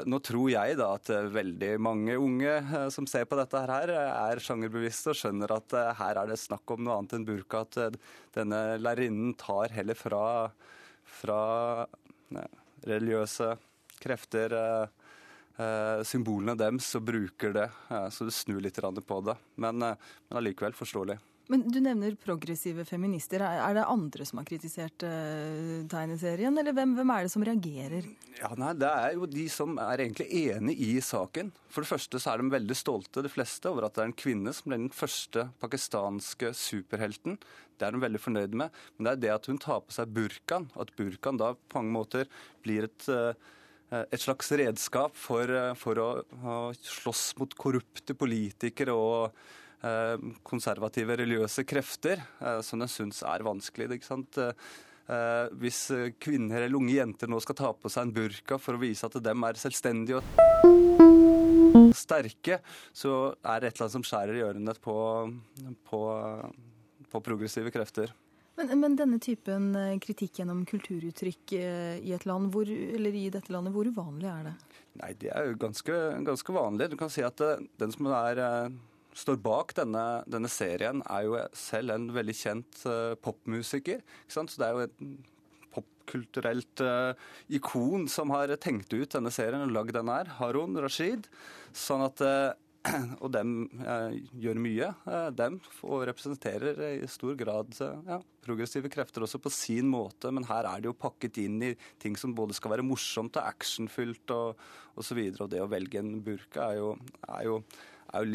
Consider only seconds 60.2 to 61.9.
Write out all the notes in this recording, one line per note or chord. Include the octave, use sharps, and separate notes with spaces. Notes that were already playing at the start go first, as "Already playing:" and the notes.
E5
F4
E4
A#3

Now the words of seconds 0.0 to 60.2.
nå tror jeg da at eh, veldig mange unge eh, som ser på dette her, er sjangerbevisste og skjønner at her er det snakk om noe annet enn burka. At denne lærerinnen tar heller fra, fra religiøse krefter symbolene deres og bruker det. Så du snur litt på det. Men, men allikevel forståelig. Men Du nevner progressive feminister. Er det andre som har kritisert uh, tegneserien, eller hvem, hvem, er det som reagerer? Ja, nei, Det er jo de som er egentlig enig i saken. For det første så er de veldig stolte, de fleste, over at det er en kvinne som ble den første pakistanske superhelten. Det er de veldig fornøyd med. Men det er det at hun tar på seg burkaen, at burkaen da på mange måter blir et uh, et slags redskap for, for å, å, slåss mot korrupte politikere og Eh, konservative religiøse krefter, eh, som den syns er vanskelig. ikke sant? Eh, hvis kvinner eller unge jenter nå skal ta på seg en burka for å vise at dem er selvstendige